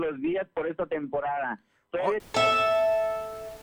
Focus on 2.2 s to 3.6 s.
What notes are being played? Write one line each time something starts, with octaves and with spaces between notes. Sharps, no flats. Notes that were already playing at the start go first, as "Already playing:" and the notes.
A4 E5